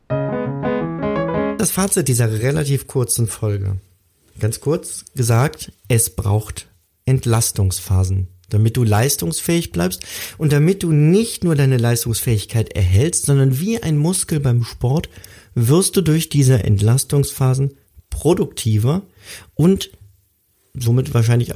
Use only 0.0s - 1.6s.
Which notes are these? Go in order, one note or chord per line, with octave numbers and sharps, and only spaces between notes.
C#3 D#5
G#3 B3
C#3
G#3 B3
E3
G#3 C#4
E3 C#5
B4
G#3 C#4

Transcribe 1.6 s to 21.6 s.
das Fazit dieser relativ kurzen Folge? Ganz kurz gesagt, es braucht Entlastungsphasen, damit du leistungsfähig bleibst und damit du nicht nur deine Leistungsfähigkeit erhältst, sondern wie ein Muskel beim Sport wirst du durch diese Entlastungsphasen produktiver und somit wahrscheinlich